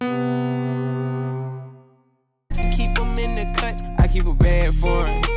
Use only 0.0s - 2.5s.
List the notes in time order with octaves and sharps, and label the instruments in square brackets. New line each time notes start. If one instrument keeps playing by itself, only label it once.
[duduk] C3 [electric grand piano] B3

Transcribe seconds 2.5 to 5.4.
keep them in the. I keep a bad for her.